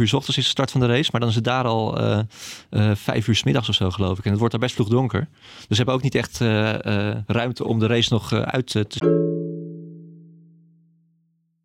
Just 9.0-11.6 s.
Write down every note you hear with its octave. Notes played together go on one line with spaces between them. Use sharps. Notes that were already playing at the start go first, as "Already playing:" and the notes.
E3 D4 F4 G#4 A4 C#5